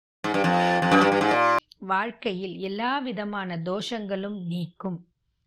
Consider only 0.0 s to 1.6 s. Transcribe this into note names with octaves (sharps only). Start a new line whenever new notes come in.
G#2
G2
F2
F2
F#2
G2
G2
G#2
A#2